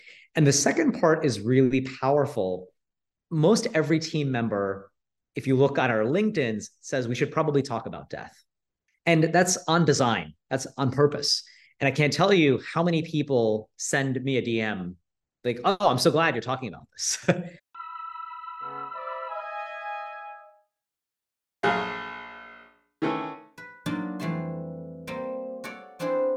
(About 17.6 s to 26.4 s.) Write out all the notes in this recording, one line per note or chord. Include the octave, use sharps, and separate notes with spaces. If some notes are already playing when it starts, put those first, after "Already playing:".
B5 E6
C#3 A3 B3
C5 D5 E5
D#5 E5 G#5
A#1 F#3 A3 G#4 F5
D#3 E3 A3 C#4
B4
F#3 A#3 D4 D#4 F4
F2 E3 G3 A3 A5 C6
G3 A#3 C4
F#4 A4 C#5 D5
B3 C4 D4 E4 G#4 C5